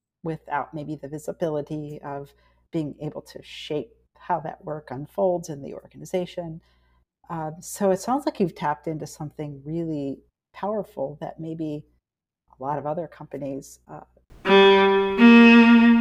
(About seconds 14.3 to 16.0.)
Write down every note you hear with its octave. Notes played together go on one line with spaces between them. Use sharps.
G3
A#3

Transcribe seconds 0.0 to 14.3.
without maybe the visibility of being able to shape how that work unfolds in the organization. Um, so it sounds like you've tapped into something really powerful that maybe a lot of other companies uh,